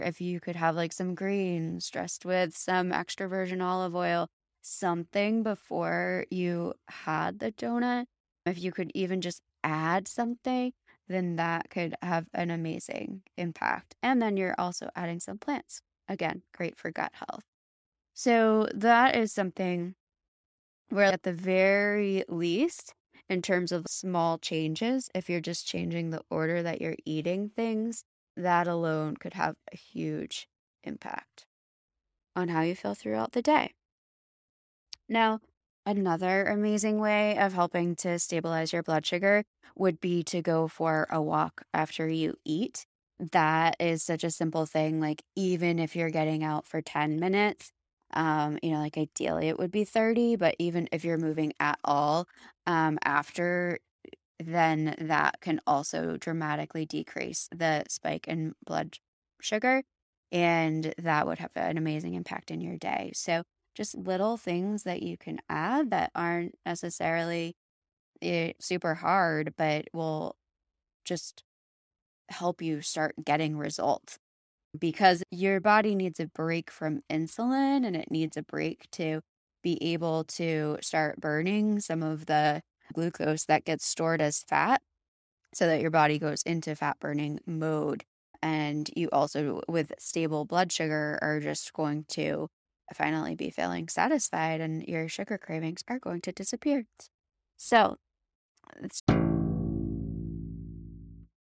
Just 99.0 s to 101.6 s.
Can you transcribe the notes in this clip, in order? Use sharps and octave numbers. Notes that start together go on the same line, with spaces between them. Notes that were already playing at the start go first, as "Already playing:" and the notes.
A1 G2 C#3 E3